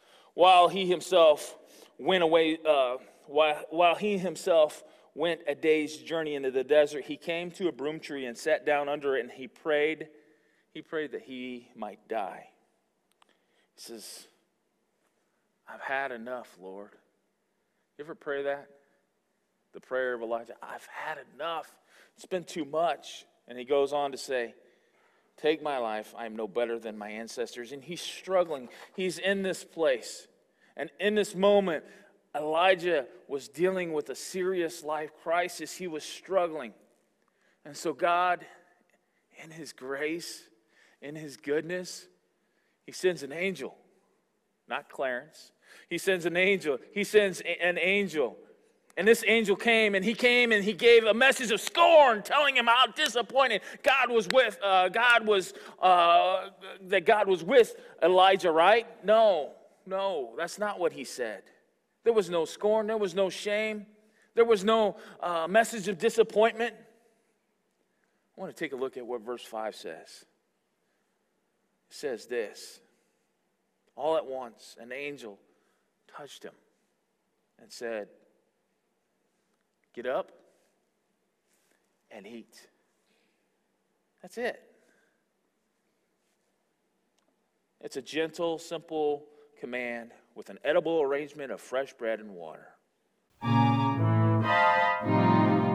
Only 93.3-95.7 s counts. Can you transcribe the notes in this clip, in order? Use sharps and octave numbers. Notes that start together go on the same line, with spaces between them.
A#2 C#3 G#5 A#5 D6
A2 E3
C5 D#5 F5 A5 B5
A2 C3 F3 G3 D#4 F4